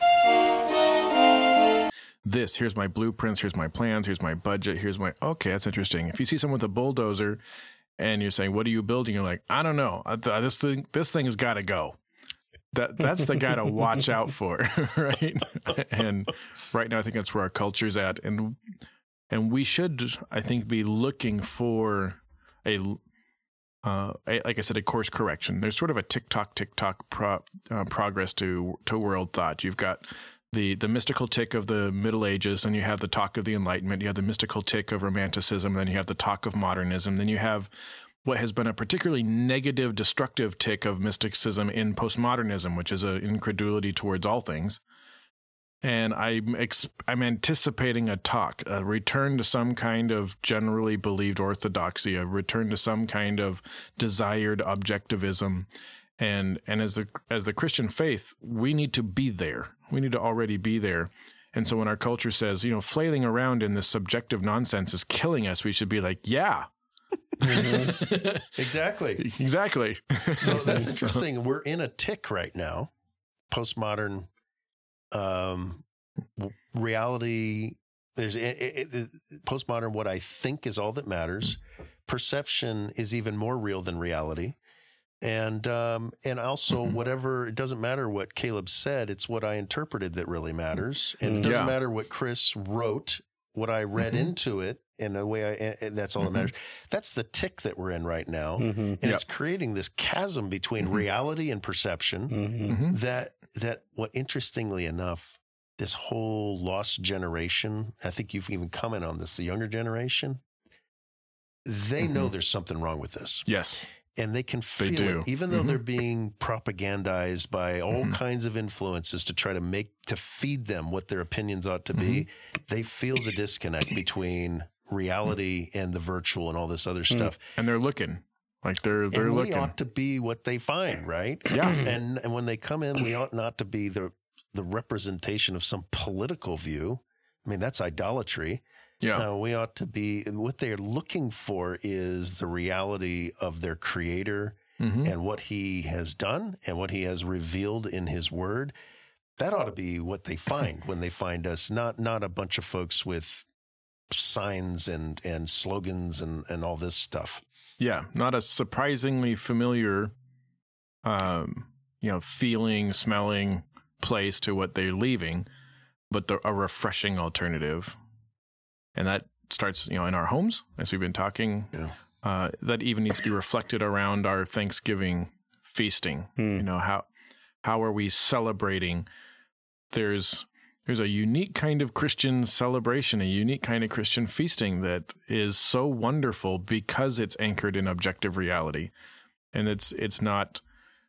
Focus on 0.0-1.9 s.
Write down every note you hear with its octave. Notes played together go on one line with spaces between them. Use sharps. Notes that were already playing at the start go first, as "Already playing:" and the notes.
Already playing: F5
A#3 D#4 F#4
A3 D#4 F#4 A4 D#5
A3 C4 D#4 F5
A3 D#4 A4